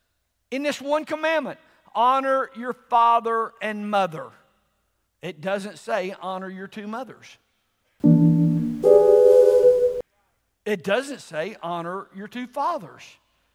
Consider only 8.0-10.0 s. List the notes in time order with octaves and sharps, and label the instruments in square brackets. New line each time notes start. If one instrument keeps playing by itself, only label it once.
[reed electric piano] E3 A#3 D4
[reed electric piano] G4 G#4 D5 [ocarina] B4